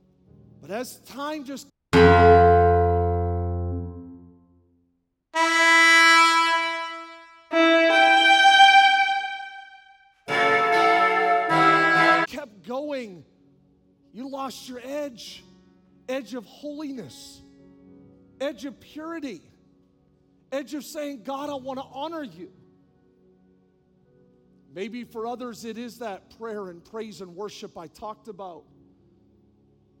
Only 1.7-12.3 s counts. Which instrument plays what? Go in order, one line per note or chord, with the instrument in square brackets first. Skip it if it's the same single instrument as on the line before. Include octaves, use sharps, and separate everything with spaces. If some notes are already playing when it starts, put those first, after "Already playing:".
[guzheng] F2 B5
[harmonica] E4
[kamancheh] E4
G5
[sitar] A2 C#3 F#3 [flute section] A4 F5
[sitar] F#3 A3 E4
[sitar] D#3 G3 C4 [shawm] E4 [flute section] F#5
[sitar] E3 G#3 B3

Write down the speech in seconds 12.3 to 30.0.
kept going, you lost your edge edge of holiness, edge of purity, edge of saying, God, I want to honor you. Maybe for others, it is that prayer and praise and worship I talked about.